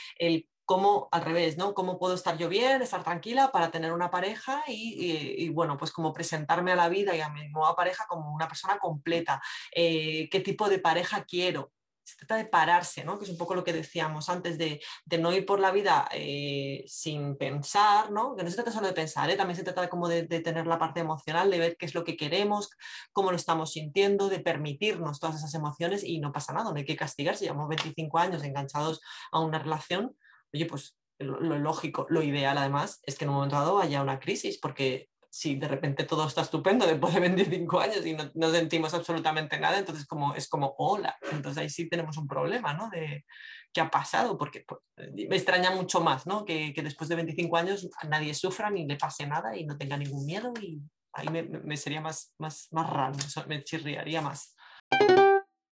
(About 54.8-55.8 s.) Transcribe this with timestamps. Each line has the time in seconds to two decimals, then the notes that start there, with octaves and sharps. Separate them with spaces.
54.92 G5
55.00 G#4
55.09 F#4
55.17 G4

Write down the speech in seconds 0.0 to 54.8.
el cómo, al revés, ¿no? Cómo puedo estar yo bien, estar tranquila para tener una pareja y, bueno, pues como presentarme a la vida y a mi nueva pareja como una persona completa. Eh, ¿Qué tipo de pareja quiero? se trata de pararse, ¿no? que es un poco lo que decíamos antes, de, no ir por la vida eh, sin pensar, ¿no? que no se trata solo de pensar, ¿eh? también se trata como de, tener la parte emocional, de ver qué es lo que queremos, cómo lo estamos sintiendo, de permitirnos todas esas emociones y no pasa nada, no hay que castigarse, llevamos 25 años enganchados a una relación, oye, pues lo, lógico, lo ideal además es que en un momento dado haya una crisis, porque si de repente todo está estupendo después de 25 años y no, sentimos absolutamente nada, entonces como, es como, hola, entonces ahí sí tenemos un problema, ¿no? De qué ha pasado, porque pues, me extraña mucho más, ¿no? Que, que, después de 25 años nadie sufra ni le pase nada y no tenga ningún miedo y ahí me, me sería más, más, más raro, me chirriaría más.